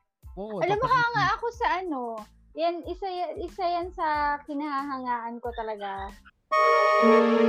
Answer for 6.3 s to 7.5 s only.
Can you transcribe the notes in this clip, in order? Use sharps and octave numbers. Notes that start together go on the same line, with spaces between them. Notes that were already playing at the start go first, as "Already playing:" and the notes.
G#4 A#4 D5 D#5 C#6
A#3 A4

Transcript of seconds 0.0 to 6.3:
Oo, Alam mo papakita- nga ako sa ano, yan, isa, isa yan sa kinahangaan ko talaga.